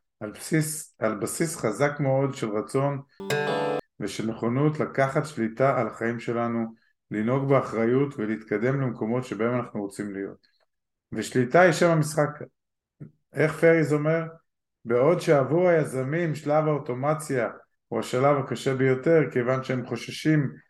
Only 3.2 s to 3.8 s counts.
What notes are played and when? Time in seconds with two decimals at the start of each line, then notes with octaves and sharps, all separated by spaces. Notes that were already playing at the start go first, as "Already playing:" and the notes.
Already playing: G3 D4
3.30 D3
3.47 C#3 E3 A3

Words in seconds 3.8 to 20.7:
ושל נכונות לקחת שליטה על החיים שלנו, לנהוג באחריות ולהתקדם למקומות שבהם אנחנו רוצים להיות. ושליטה היא שם המשחק. איך פריז אומר? בעוד שעבור היזמים שלב האוטומציה הוא השלב הקשה ביותר כיוון שהם חוששים